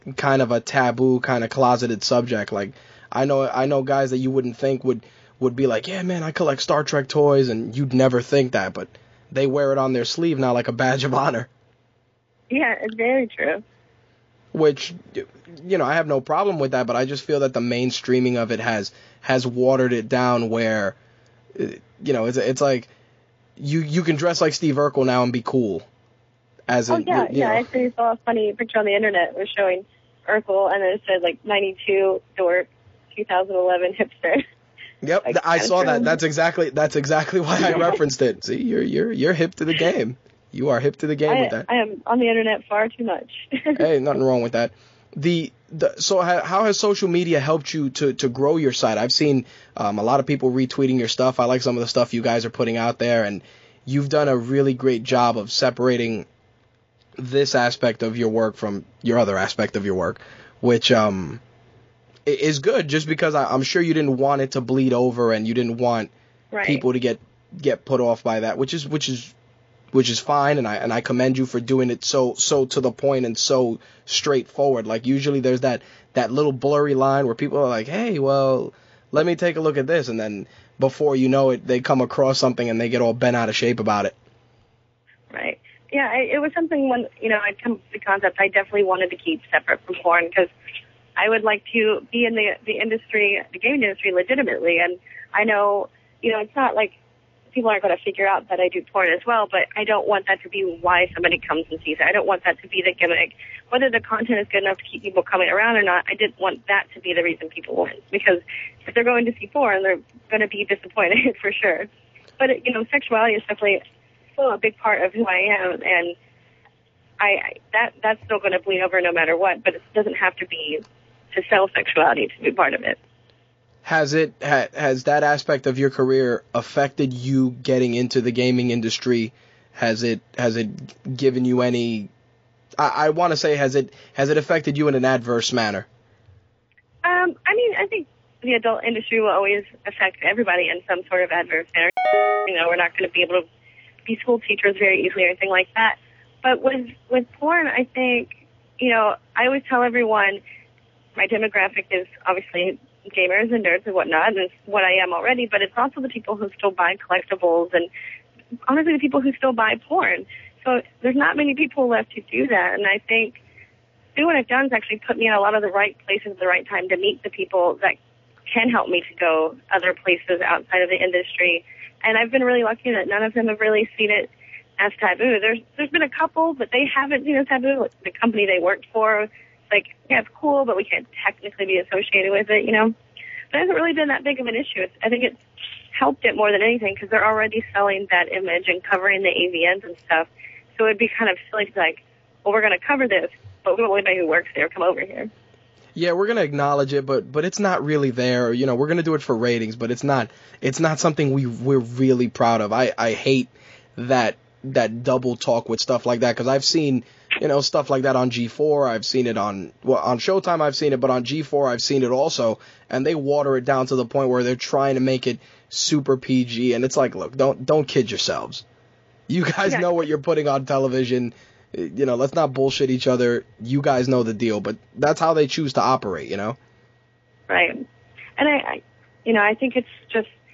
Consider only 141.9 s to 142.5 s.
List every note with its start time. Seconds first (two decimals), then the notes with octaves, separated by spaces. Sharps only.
141.97 F#5
142.05 D#5
142.13 G#4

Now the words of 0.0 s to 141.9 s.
kind of a taboo, kind of closeted subject. Like I know I know guys that you wouldn't think would would be like, yeah, man, I collect Star Trek toys, and you'd never think that, but they wear it on their sleeve now like a badge of honor. Yeah, it's very true. which you know I have no problem with that, but I just feel that the mainstreaming of it has has watered it down where uh, you know it's it's like you you can dress like Steve Urkel now and be cool. As Oh in, yeah, you, you yeah. know, I actually saw a funny picture on the internet. It was showing Urkel, and it said like '92 dork, 2011 hipster. Yep, like, I saw that. That's exactly that's exactly why I referenced it. See, you're you're you're hip to the game. You are hip to the game I, with that. I am on the internet far too much. hey, nothing wrong with that. The, the so ha, how has social media helped you to to grow your site? I've seen um, a lot of people retweeting your stuff. I like some of the stuff you guys are putting out there, and you've done a really great job of separating this aspect of your work from your other aspect of your work, which um i- is good. Just because I, I'm sure you didn't want it to bleed over, and you didn't want right. people to get get put off by that, which is which is which is fine, and I and I commend you for doing it so so to the point and so straightforward. Like usually there's that that little blurry line where people are like, hey, well, let me take a look at this, and then before you know it, they come across something and they get all bent out of shape about it. Right. Yeah, I, it was something when you know I'd come to the concept. I definitely wanted to keep separate from porn because I would like to be in the the industry, the gaming industry, legitimately. And I know, you know, it's not like people aren't going to figure out that I do porn as well. But I don't want that to be why somebody comes and sees it. I don't want that to be the gimmick. Whether the content is good enough to keep people coming around or not, I didn't want that to be the reason people went. Because if they're going to see porn, they're going to be disappointed for sure. But you know, sexuality is definitely still a big part of who I am, and I, I that that's still going to bleed over no matter what. But it doesn't have to be to sell sexuality to be part of it. Has it ha, has that aspect of your career affected you getting into the gaming industry? Has it has it given you any? I, I want to say has it has it affected you in an adverse manner? Um, I mean, I think the adult industry will always affect everybody in some sort of adverse manner.